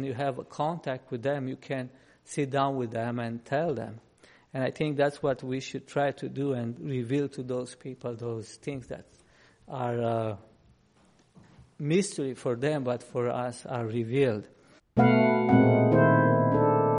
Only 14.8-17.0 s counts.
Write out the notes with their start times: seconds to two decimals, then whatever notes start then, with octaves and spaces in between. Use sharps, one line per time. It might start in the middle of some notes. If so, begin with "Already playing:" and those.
14.97 B2 A3 B3 B4 F5 F#5
15.49 A#2 G#3 A#3 C4 F#5
15.91 D#3 E4 C5
16.52 D4 A4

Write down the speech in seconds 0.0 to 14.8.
you have a contact with them, you can sit down with them and tell them. And I think that's what we should try to do and reveal to those people those things that are uh, mystery for them, but for us are revealed.